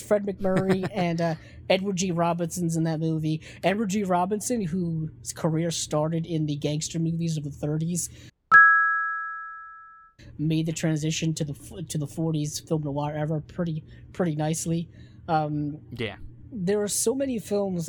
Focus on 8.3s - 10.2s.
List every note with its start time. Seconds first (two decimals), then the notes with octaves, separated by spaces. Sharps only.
8.52 E6 G#6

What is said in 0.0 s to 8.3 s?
Fred MacMurray and uh, Edward G. Robinson's in that movie. Edward G. Robinson, whose career started in the gangster movies of the 30s,